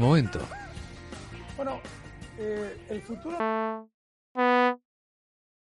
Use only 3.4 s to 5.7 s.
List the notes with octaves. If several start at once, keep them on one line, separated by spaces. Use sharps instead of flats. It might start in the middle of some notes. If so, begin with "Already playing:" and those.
Already playing: A3
B3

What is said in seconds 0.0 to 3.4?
momento? El futuro